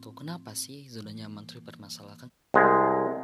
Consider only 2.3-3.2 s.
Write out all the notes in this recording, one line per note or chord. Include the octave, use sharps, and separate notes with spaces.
C2 G#3